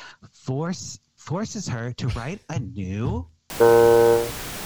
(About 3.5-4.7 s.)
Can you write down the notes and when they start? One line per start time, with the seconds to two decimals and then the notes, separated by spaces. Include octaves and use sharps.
3.60 A#2